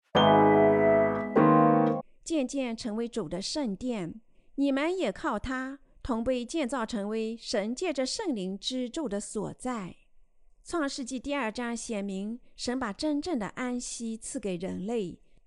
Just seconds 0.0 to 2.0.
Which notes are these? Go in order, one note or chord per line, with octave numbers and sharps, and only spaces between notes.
G#1 G#3 B3 D#4 B4 E5 G7
D#3 A#3 C4 B4 C#5 F5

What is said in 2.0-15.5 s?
渐渐成为主的圣殿。你们也靠他同被建造成为神借着圣灵之住的所在。创世纪第二章写明，神把真正的安息赐给人类，